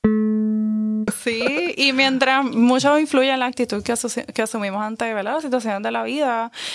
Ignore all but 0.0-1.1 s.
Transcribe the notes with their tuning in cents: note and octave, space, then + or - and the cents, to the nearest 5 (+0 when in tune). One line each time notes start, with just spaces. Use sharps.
A3 -35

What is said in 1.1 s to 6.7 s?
Sí, y mientras mucho influye en la actitud que, que asumimos ante ¿verdad? las situaciones de la vida,